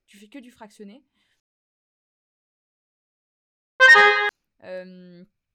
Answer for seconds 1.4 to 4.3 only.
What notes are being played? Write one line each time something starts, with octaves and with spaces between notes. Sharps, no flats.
C5
A#5
G#4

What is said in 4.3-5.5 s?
Euh,